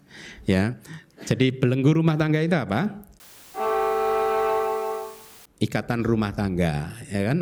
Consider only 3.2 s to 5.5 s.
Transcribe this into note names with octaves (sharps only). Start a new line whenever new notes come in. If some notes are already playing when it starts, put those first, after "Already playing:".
A3 G4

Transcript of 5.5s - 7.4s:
Ikatan rumah tangga, ya kan?